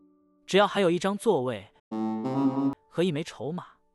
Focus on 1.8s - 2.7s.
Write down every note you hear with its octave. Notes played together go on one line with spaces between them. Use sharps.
A2
C3
C#3
C3
C#3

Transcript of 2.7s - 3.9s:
和一枚筹码，